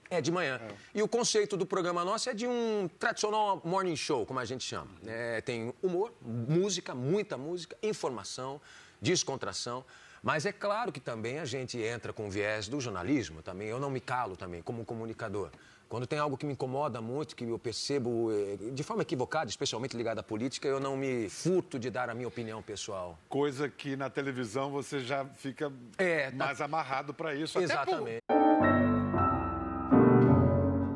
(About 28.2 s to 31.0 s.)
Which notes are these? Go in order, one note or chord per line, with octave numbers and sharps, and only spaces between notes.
C4 D4 D#4 A4 G5
G1 C#5 E6 A#6
C2 F2 E6
B2 D3 F3 G3 A3 A#3
F#1 C#3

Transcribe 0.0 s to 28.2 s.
É, de manhã. E o conceito do programa nosso é de um tradicional morning show, como a gente chama. É, tem humor, música, muita música, informação, descontração. Mas é claro que também a gente entra com o viés do jornalismo também. Eu não me calo também, como um comunicador. Quando tem algo que me incomoda muito, que eu percebo eh, de forma equivocada, especialmente ligada à política, eu não me furto de dar a minha opinião pessoal. Coisa que na televisão você já fica É, tá- mais amarrado para isso. Até Exatamente.